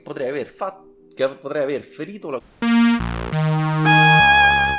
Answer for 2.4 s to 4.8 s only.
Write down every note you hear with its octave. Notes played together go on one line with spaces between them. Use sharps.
A#3
A#1
D#3
G#5
C#2